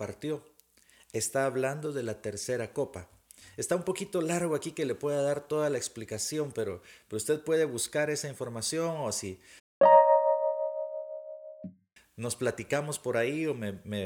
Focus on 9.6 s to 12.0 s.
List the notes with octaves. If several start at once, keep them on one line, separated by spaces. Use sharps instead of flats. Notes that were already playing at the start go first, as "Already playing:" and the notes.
C#5 D#5 A#5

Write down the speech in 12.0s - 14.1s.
nos platicamos por ahí o me,